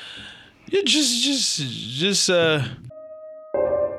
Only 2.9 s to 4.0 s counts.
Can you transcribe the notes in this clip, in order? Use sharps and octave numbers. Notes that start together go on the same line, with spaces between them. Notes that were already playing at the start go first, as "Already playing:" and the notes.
Already playing: D#5
C5
D5